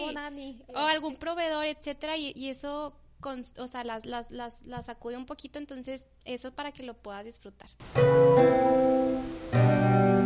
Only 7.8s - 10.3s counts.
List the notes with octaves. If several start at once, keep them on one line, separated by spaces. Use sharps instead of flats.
C#3 E3 B4
C4 E4
B2 G3 D4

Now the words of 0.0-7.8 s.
hubo nani. O algún proveedor, etcétera, y, y eso, con- o sea, las, las, las, las sacude un poquito, entonces eso para que lo puedas disfrutar.